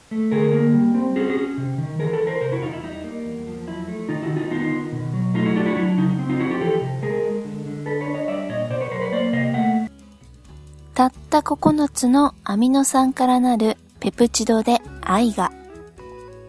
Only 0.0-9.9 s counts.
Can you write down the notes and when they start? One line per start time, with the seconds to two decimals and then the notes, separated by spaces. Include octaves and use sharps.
0.11 A3
0.31 D3 G#4 A#4
0.52 A#3
0.74 G3
0.94 C4
1.16 C#4 F#4 G#4
1.30 F#4 G#4
1.37 C#4
1.57 C3
1.78 D#3
1.99 E3 G#4 A#4
2.13 A4 B4
2.20 E3
2.27 A#4 C5
2.41 C3 A#4 C5
2.52 E4 F#4
2.62 E2 D#4 F4
2.73 E4
2.83 G3 D#4
3.04 A#3
3.25 E2
3.47 F3
3.67 F#3 E4
3.88 A3
4.09 D#3 D#4 F4
4.23 E4 F#4
4.30 D#3
4.37 D#4 F4
4.50 B3 D#4 F4
4.72 D#3
4.93 B2
5.13 F#3
5.34 A3 D#4 F4
5.45 E4 F#4
5.56 D4 F4 G4
5.66 E4 F#4
5.77 F#3 E4
5.98 C#3 D#4
6.19 C4
6.29 D#4 F4
6.40 F3 E4 F#4
6.51 F4 G4
6.61 E3 G4 A4
6.81 C3
7.02 G#3 G#4 A#4
7.23 G#3
7.45 D3
7.66 D3
7.86 D4 A4 B4
8.01 B4 C#5
8.08 D4
8.14 C#5 D#5
8.28 G3 D5 E5
8.49 A#2 C#5 D#5
8.70 B2 C5 D5
8.81 B4 C#5
8.91 F#3 A#4 C5
9.01 B4 C#5
9.12 A#3 C5 D5
9.33 C3 D#5 F5
9.54 A3 E5 F#5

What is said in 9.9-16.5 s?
たった9つのアミノ酸からなるペプチドで愛が。